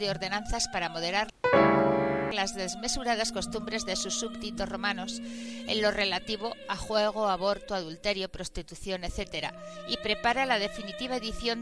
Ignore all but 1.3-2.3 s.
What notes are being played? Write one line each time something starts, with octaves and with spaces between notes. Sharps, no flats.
B4
D2 C#3 G3 C#4 E4 C#5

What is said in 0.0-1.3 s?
de ordenanzas para moderar